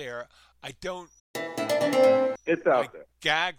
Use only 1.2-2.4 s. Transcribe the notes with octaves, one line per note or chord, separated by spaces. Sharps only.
E3
A2 E4
D4
E3 D4
C4
A2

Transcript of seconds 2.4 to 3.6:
it's out there. gag